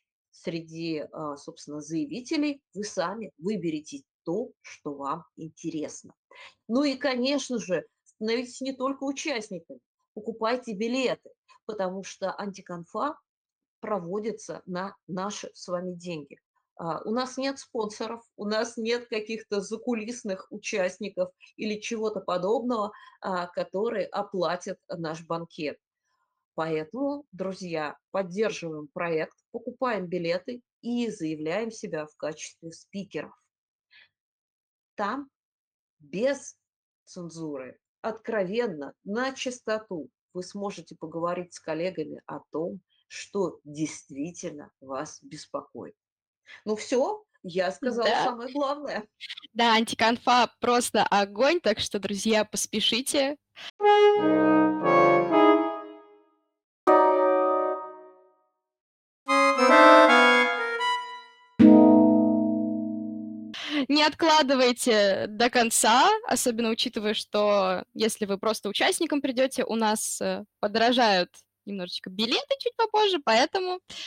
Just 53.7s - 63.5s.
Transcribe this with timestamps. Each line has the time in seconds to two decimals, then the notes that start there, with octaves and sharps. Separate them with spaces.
53.82 G#4
54.18 C2 D#4
54.81 F2 D3 F3 G3 C#5
55.30 D#4 E4 G#4
56.87 F#3 D#4 D5
59.29 C#4 C6 D#6
59.57 B3 C4 E6
59.69 D4 D#4 C5 E5
60.08 B3 F5 G#5 C#6
60.58 A#4
60.79 B5
61.60 A3 B3 D#4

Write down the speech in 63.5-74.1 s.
Не откладывайте до конца, особенно учитывая, что если вы просто участником придете, у нас э, подорожают немножечко билеты чуть попозже, поэтому